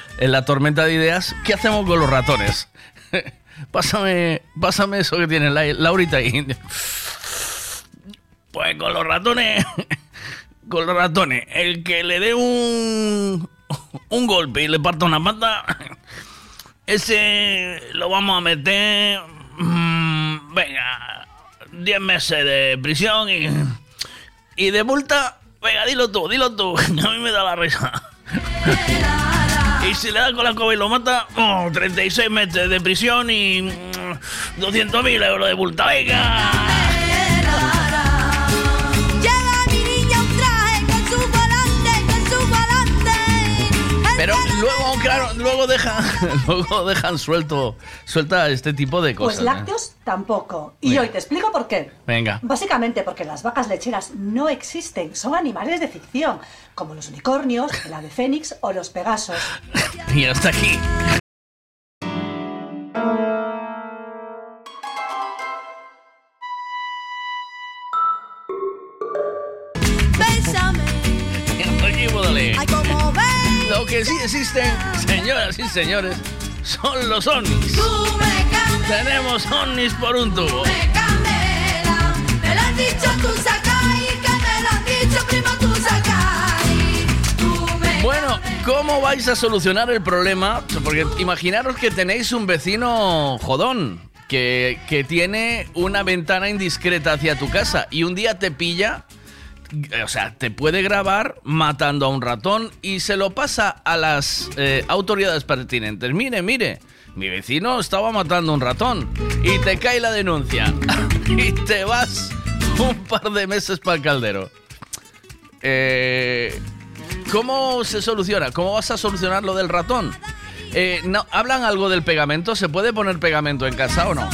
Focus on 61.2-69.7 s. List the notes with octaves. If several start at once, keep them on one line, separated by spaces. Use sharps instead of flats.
E3 F#3 G#3 D4 E4
A3 A#3 E4
C#6
G#5 C6 C#6
C5 C#5 E5 G5
G4 B5 C6 D6
B5
C5 E5 C6
B5
E6
G4
G#4
D5